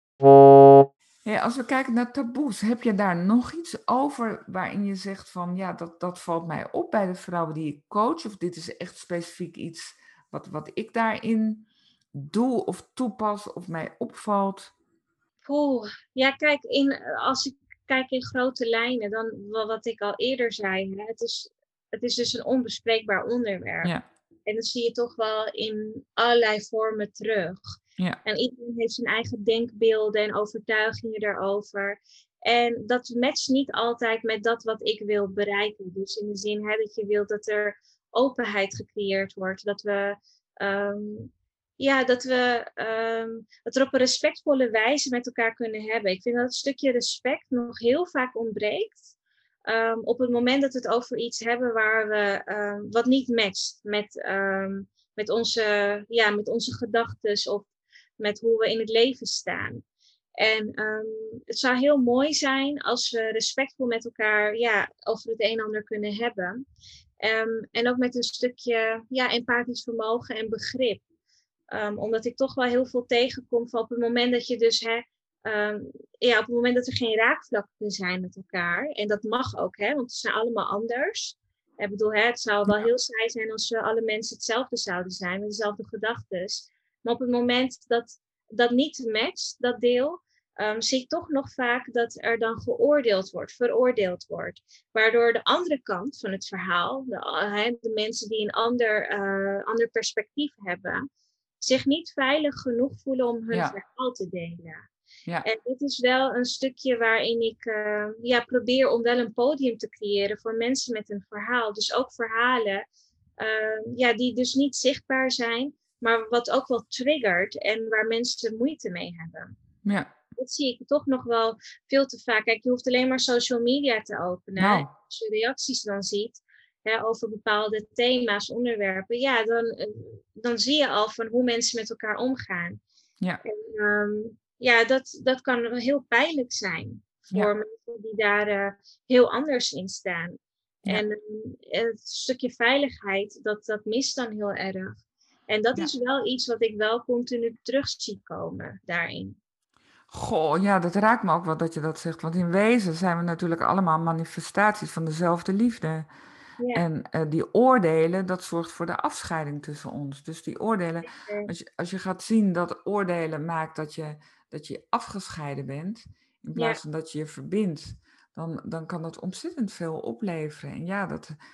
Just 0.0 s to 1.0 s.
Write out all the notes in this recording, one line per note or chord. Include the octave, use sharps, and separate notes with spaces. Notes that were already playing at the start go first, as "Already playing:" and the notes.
C#3